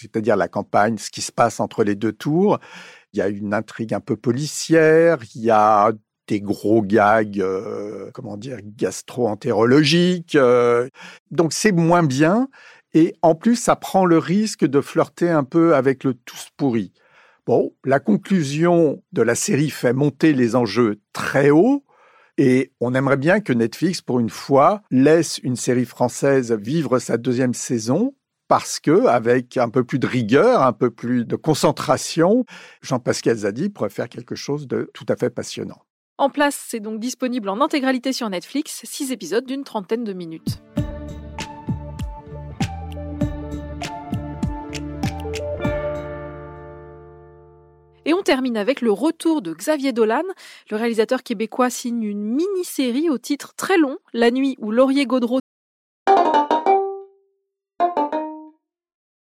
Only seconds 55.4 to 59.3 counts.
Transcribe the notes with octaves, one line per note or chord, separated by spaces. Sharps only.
G4
F4
D#4
D4
D#4
G4
F4
D4
D#4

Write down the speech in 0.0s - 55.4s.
c'est-à-dire la campagne, ce qui se passe entre les deux tours. Il y a une intrigue un peu policière, il y a des gros gags, euh, comment dire, gastro-entérologiques. Euh. donc c'est moins bien. Et en plus, ça prend le risque de flirter un peu avec le tous pourri. Bon, la conclusion de la série fait monter les enjeux très haut. Et on aimerait bien que Netflix, pour une fois, laisse une série française vivre sa deuxième saison parce que, avec un peu plus de rigueur, un peu plus de concentration, Jean-Pascal Zadi pourrait faire quelque chose de tout à fait passionnant. En place, c'est donc disponible en intégralité sur Netflix, six épisodes d'une trentaine de minutes. Et on termine avec le retour de Xavier Dolan. Le réalisateur québécois signe une mini-série au titre très long, La nuit où Laurier Gaudreau